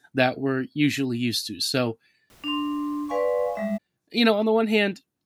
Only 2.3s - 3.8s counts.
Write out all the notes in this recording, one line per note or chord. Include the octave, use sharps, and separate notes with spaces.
D4 C6
B4 D5 F5 G#5 C6 C#6
G3 G#3 E5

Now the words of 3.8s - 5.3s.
you know, on the one hand,